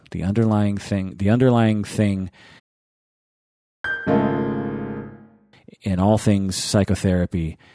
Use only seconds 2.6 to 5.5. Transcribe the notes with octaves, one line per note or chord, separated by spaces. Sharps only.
G6
G#1 C#3 G#3 A3 F4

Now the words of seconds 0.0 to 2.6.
The underlying thing, the underlying thing